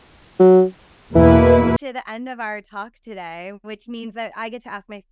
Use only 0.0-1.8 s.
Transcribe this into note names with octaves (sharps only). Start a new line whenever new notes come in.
F#3
E2 B2 E3 A#3 E4 B4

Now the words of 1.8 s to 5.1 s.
to the end of our talk today, which means that I get to ask my